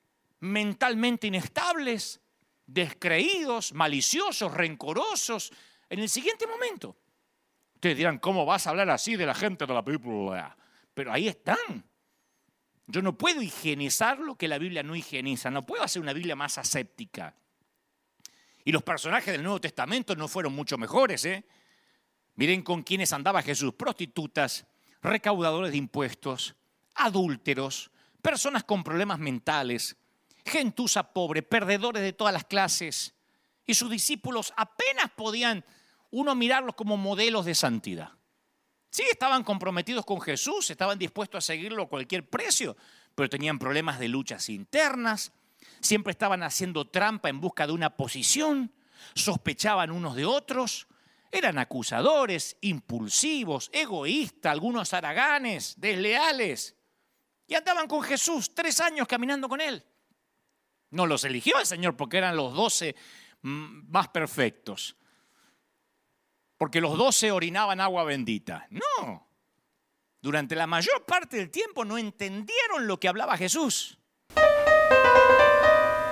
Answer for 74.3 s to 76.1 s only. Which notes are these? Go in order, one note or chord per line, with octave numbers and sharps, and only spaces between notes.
D#5
D5
D#5
C5
B4
C5
C5
D5
D#5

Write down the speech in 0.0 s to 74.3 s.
mentalmente inestables, descreídos, maliciosos, rencorosos en el siguiente momento. Ustedes dirán, ¿cómo vas a hablar así de la gente de la Biblia? Pero ahí están. Yo no puedo higienizar lo que la Biblia no higieniza, no puedo hacer una Biblia más aséptica. Y los personajes del Nuevo Testamento no fueron mucho mejores. ¿eh? Miren con quiénes andaba Jesús. Prostitutas, recaudadores de impuestos, adúlteros, personas con problemas mentales, gentuza pobre, perdedores de todas las clases. Y sus discípulos apenas podían uno mirarlos como modelos de santidad. Sí, estaban comprometidos con Jesús, estaban dispuestos a seguirlo a cualquier precio, pero tenían problemas de luchas internas, siempre estaban haciendo trampa en busca de una posición, sospechaban unos de otros, eran acusadores, impulsivos, egoístas, algunos haraganes, desleales. Y andaban con Jesús tres años caminando con él. No los eligió el Señor porque eran los doce mm, más perfectos. Porque los doce orinaban agua bendita. No. Durante la mayor parte del tiempo no entendieron lo que hablaba Jesús.